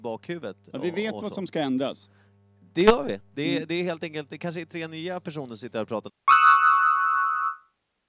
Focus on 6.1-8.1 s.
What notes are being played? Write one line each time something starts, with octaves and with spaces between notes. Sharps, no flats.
C#6 D#6 E6 F#6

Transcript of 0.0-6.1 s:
bakhuvudet. Ja, vi och- vet och vad så. som ska ändras. Det gör vi. Det är, Mm. det är helt enkelt, det kanske är tre nya personer som sitter här och pratar